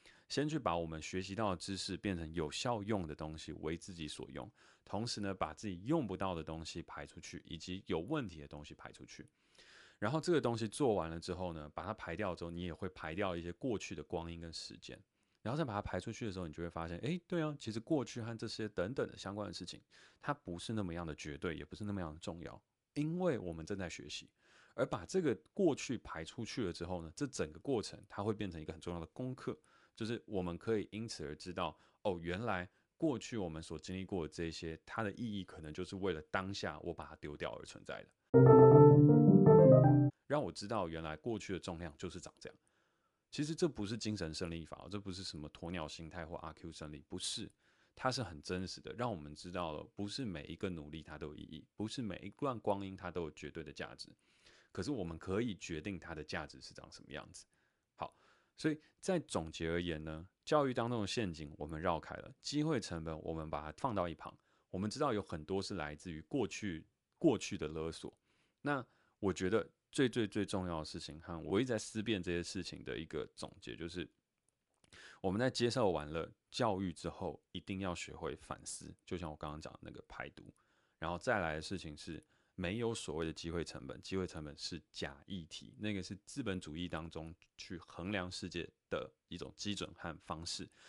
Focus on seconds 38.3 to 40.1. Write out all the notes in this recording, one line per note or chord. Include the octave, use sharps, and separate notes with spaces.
C3 A#4
A4
C3
A4
D3 A4
D3
A#3 A#4
G3
D#3 A4
C5
C3
D#5
D4 G5